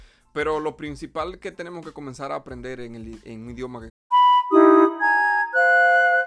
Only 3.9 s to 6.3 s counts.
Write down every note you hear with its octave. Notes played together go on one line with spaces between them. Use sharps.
B5
D#4 E4 G4 D#6
G#5 A#5 G#6
C5 F5 F#6